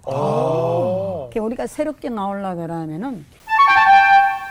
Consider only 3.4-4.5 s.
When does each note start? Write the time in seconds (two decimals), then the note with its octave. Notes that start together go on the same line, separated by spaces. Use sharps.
3.49 A5
3.59 C#6
3.68 G5
3.77 A5
3.87 G5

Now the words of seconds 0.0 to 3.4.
아. 그 우리가 새롭게 나오려 그러면은